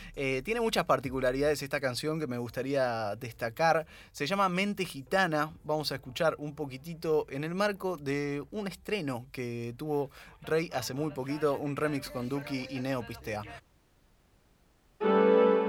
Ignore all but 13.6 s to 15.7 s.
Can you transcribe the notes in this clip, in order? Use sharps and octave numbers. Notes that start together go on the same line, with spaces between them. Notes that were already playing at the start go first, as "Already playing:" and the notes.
G3 A3 C#4 A4 B4